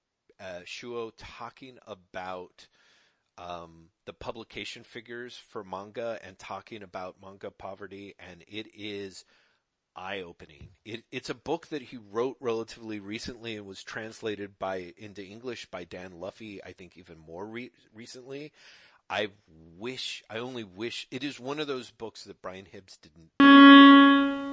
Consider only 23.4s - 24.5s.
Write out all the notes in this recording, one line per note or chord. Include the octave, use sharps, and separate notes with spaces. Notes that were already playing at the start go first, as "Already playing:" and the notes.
Already playing: C#4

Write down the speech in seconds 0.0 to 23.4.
uh, Shuho talking about um, the publication figures for manga and talking about manga poverty, and it is eye-opening. It, it's a book that he wrote relatively recently and was translated by into English by Dan Luffey. I think even more re- recently. I wish, I only wish, it is one of those books that Brian Hibbs didn't,